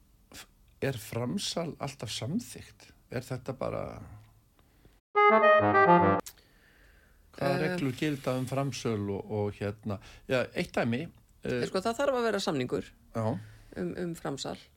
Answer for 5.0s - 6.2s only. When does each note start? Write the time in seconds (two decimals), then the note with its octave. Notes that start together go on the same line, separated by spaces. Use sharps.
5.16 G#4
5.30 A3
5.42 D#5
5.60 G#2
5.73 G4
5.86 F3
6.01 G2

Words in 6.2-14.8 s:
hvaða uh, reglur gilda um framsöl og, og hérna? Já, eitt dæmi uh, sko, það þarf að vera samningur um, um framsal